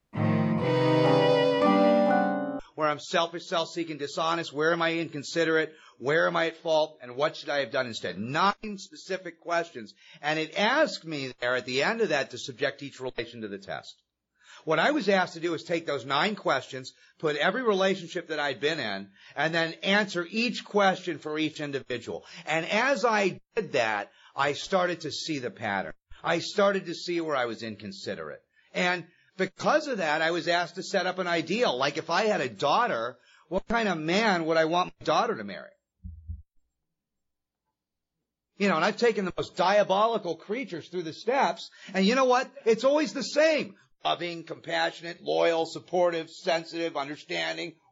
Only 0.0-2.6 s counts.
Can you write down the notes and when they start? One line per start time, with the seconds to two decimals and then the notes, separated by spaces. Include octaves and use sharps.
0.15 A2 D#3 F3
0.62 C3 D#3 D#4 B4
1.04 C#3 G3
1.61 G3 A#3 D4 D5 G5
2.06 C#3 C4 F#5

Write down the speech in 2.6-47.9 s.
where I'm selfish, self-seeking, dishonest, where am I inconsiderate, where am I at fault, and what should I have done instead? Nine specific questions. And it asked me there at the end of that to subject each relation to the test. What I was asked to do is take those nine questions, put every relationship that I'd been in, and then answer each question for each individual. And as I did that, I started to see the pattern. I started to see where I was inconsiderate. And because of that, I was asked to set up an ideal. Like if I had a daughter, what kind of man would I want my daughter to marry? You know, and I've taken the most diabolical creatures through the steps, and you know what? It's always the same. Loving, compassionate, loyal, supportive, sensitive, understanding,